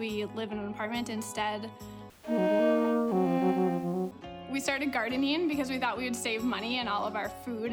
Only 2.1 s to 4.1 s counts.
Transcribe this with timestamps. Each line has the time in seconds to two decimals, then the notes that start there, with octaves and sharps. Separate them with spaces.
2.28 A#3 D#4
2.38 F#3
2.49 G#3
2.59 A#3
3.12 F#3 C4
3.26 F3
3.40 F#3
3.54 F#3
3.68 F3
3.82 F3
3.93 F#3